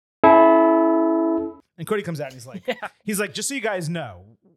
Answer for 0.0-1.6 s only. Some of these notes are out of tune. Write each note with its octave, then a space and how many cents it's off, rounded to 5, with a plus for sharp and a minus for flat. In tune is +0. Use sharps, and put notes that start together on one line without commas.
C#4 +0 E4 +0 A4 -35